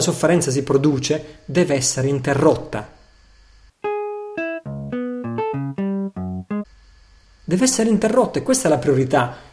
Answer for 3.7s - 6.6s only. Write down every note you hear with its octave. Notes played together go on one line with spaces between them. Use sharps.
G#4
E4
C#2
B3
A#2
A4
C#3
G3
F#2
G#3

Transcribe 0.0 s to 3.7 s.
sofferenza si produce, deve essere interrotta.